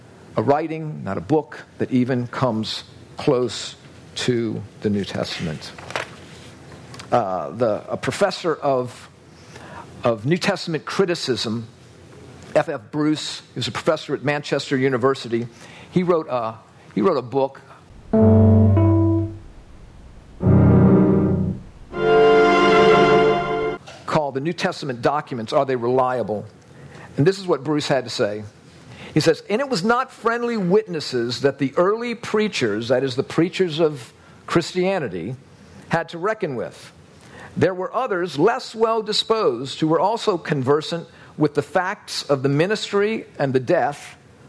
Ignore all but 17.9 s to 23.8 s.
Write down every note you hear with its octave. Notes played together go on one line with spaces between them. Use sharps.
G2 A3
E4
F#2 B2 D#3 G3
D3 F3 G3 F#4 F5 C6